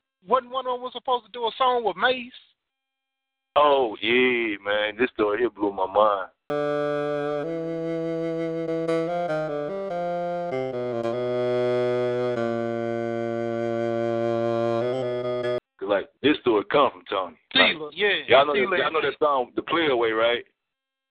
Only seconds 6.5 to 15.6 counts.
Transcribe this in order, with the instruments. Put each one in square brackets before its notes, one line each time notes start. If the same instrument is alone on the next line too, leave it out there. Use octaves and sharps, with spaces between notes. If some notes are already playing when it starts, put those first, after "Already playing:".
Already playing: [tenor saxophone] D3
E3
E3
E3
F3
D#3
D3
G3
F3
C3
B2
A#2
A#2
B2
A#2
B2
C3
B2
B2
B2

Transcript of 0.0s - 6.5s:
wasn't one of them was supposed to do a song with Mase? Oh yeah, man, this story here blew my mind.